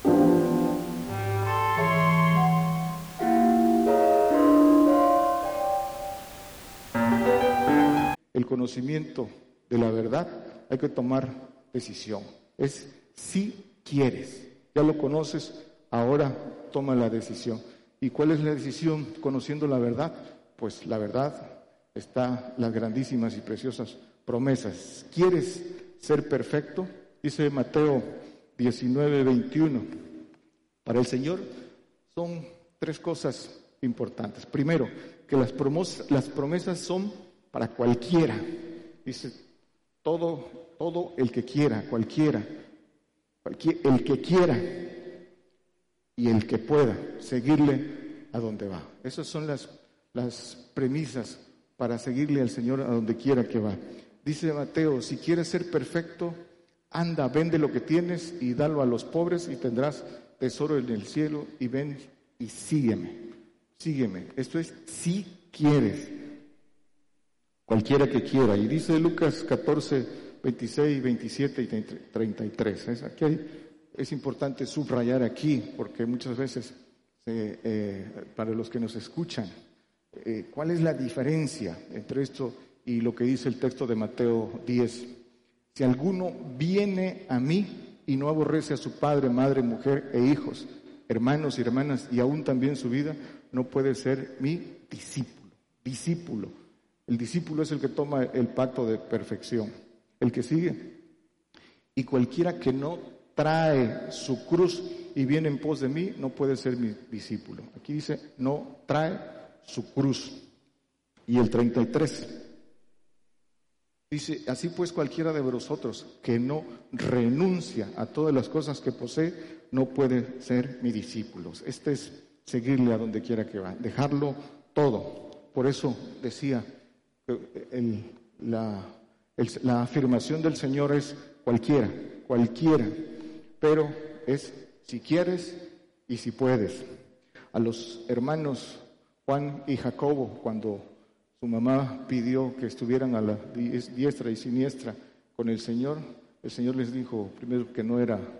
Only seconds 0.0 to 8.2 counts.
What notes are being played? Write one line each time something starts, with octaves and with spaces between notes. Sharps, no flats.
E3 F3 B3 D4 G4
G#2 G3
A4 C6
E3 G#4 C#5 E5 A5
G3 F#5
A#3 E4 F4 G4 F5 F#5
G#4 A#4 C#5 D#5 F5 A#5
D4 E4 F4 B4 D#5 C6
C#5 D5 F5 C6
D5 G5
A#2
G4
B3
G5
D3
G5
G#5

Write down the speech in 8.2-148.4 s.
el conocimiento de la verdad, hay que tomar decisión. Es si quieres. Ya lo conoces, ahora toma la decisión. ¿Y cuál es la decisión conociendo la verdad? Pues la verdad está las grandísimas y preciosas promesas. ¿Quieres ser perfecto? Dice Mateo 19, 21. Para el Señor son tres cosas importantes. Primero, que las, las promesas son para cualquiera. Dice, todo, todo el que quiera, cualquiera, cualquier, el que quiera y el que pueda seguirle a donde va. Esas son las, las premisas para seguirle al Señor a donde quiera que va. Dice Mateo, si quieres ser perfecto, anda, vende lo que tienes y dalo a los pobres y tendrás tesoro en el cielo y ven y sígueme sígueme. Esto es si quieres. Cualquiera que quiera. Y dice Lucas 14, 26, 27 y 33. Es, aquí es importante subrayar aquí, porque muchas veces, eh, para los que nos escuchan, eh, ¿cuál es la diferencia entre esto y lo que dice el texto de Mateo 10? Si alguno viene a mí y no aborrece a su padre, madre, mujer e hijos, hermanos y hermanas, y aún también su vida, no puede ser mi discípulo. Discípulo. El discípulo es el que toma el pacto de perfección, el que sigue. Y cualquiera que no trae su cruz y viene en pos de mí, no puede ser mi discípulo. Aquí dice, no trae su cruz. Y el 33. Dice, así pues cualquiera de vosotros que no renuncia a todas las cosas que posee, no puede ser mi discípulo. Este es seguirle a donde quiera que va, dejarlo todo. Por eso decía, la, la afirmación del Señor es cualquiera, cualquiera, pero es si quieres y si puedes. A los hermanos Juan y Jacobo, cuando su mamá pidió que estuvieran a la diestra y siniestra con el Señor, el Señor les dijo primero que no era,